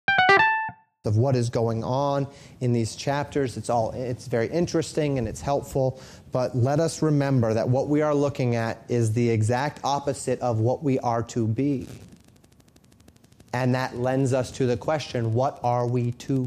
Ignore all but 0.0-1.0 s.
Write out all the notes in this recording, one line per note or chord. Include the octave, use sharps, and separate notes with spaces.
G5
F#5
G4
A5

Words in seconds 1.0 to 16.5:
of what is going on in these chapters, it's, all, it's very interesting and it's helpful. But let us remember that what we are looking at is the exact opposite of what we are to be. And that lends us to the question what are we to